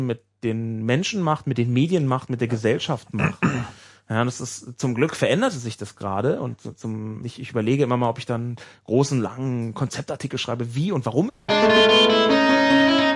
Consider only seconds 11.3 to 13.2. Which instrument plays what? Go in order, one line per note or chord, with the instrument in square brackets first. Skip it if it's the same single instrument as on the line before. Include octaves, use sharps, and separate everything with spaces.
[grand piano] G#3 [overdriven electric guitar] D4
[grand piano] A3
[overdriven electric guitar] F4
[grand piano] A3
[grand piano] B3 [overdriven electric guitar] F4
[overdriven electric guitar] E4
[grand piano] C#4 [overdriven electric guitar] D#4
[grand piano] C#4
C#4
[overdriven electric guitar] E4
D#4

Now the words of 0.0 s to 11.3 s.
mit den Menschen macht, mit den Medien macht, mit der Gesellschaft macht. Ja, das ist zum Glück veränderte sich das gerade und zum ich, ich überlege immer mal, ob ich dann großen langen Konzeptartikel schreibe, wie und warum